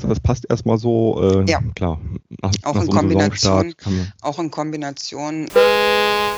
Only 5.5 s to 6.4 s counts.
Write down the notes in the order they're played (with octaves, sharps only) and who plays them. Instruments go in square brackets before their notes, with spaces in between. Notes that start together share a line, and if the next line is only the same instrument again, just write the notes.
[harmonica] G#3 [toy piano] B4